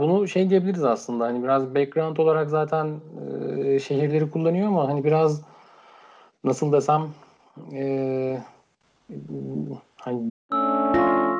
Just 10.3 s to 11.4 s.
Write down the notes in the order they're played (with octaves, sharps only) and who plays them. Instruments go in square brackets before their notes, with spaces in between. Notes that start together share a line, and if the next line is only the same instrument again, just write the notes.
[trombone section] A3 C#4 D4 [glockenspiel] E6
[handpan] F4 [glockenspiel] C#6 A#6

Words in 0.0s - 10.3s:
bunu şey diyebiliriz aslında hani biraz background olarak zaten e, şehirleri kullanıyor ama hani biraz nasıl desem e, hani